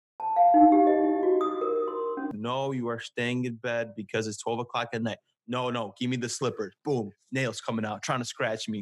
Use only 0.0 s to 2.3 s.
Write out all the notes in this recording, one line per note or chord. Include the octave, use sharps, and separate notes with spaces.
A5
F5
D#4
G4
D#5
E4
F#4
D#6
A#4
C6
C#4